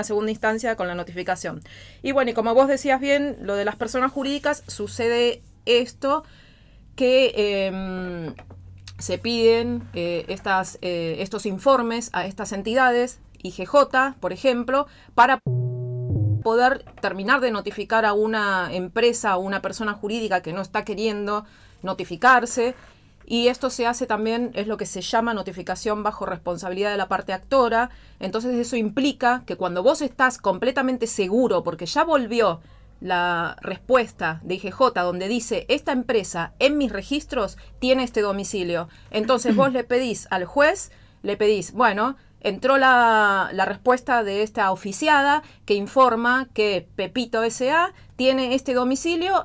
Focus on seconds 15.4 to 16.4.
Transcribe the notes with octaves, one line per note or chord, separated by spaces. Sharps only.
B2
F#2
G#2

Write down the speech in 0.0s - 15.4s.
segunda instancia con la notificación. Y bueno, y como vos decías bien, lo de las personas jurídicas, sucede esto que em, se piden eh, estas, eh, estos informes a estas entidades, IGJ, por ejemplo, para